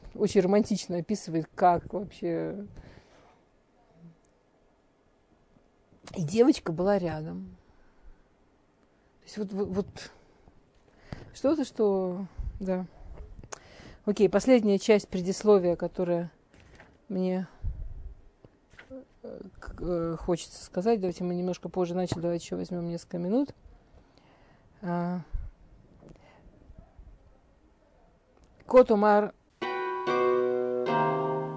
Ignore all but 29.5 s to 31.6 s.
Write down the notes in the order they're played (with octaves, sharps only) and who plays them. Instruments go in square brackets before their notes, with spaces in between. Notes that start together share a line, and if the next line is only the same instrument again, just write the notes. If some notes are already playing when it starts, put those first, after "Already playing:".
[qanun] F#4 B4 G5
[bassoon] B2 [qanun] F#4 C5 D6
[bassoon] C3 [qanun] D#3 A#3 C5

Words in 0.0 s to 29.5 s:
очень романтично описывает, как вообще. И девочка была рядом. То есть вот, вот, вот что-то, что, да. Окей, последняя часть предисловия, которая мне хочется сказать. Давайте мы немножко позже начали, давайте еще возьмем несколько минут. А, Кот Умар